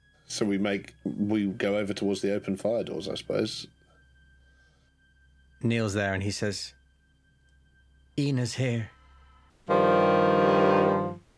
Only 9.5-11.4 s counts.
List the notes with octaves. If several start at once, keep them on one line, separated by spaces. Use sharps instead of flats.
G2 D#3 F3 G3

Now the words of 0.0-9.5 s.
So we make we go over towards the open fire doors, I suppose. Neil's there and he says, Ina's here.